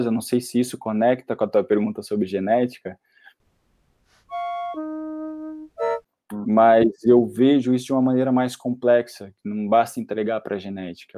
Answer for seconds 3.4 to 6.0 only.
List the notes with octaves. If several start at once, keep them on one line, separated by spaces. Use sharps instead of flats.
F5 C#6
D#4
A#4 D5 E5 E6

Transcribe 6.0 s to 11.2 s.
Mas eu vejo isso de uma maneira mais complexa, não basta entregar para a genética.